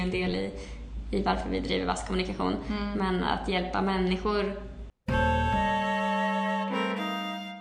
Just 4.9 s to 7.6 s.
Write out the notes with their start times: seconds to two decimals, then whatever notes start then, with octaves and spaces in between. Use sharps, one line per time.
5.08 D#1 A4 C5 C#5
5.52 G3 D#5
6.69 E3 A3 C4 A#4
6.97 D#4 F5